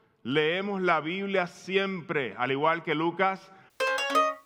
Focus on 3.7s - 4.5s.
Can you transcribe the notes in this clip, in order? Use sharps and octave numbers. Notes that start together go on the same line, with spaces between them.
C5
C#4
C#5
C#4
D#5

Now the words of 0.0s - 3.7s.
leemos la Biblia siempre, al igual que Lucas,